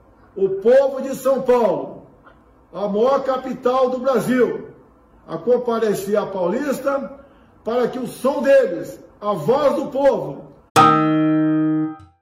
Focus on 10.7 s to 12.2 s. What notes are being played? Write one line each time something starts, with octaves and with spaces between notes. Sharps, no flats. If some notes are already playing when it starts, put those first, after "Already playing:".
D#3 G5 D#6 E6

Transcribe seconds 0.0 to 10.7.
o povo de São Paulo a maior capital do Brasil, a comparecer à Paulista, para que o som deles, a voz do povo,